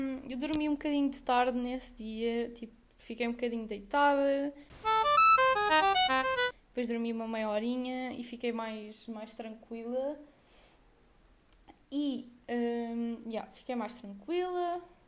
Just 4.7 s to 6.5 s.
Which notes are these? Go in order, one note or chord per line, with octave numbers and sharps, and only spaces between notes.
A4
D5
E6
C5
G#4
D#4
G4
F#5
C4
C5
B4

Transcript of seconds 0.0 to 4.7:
Eu dormi um bocadinho de tarde nesse dia, tipo, fiquei um bocadinho deitada,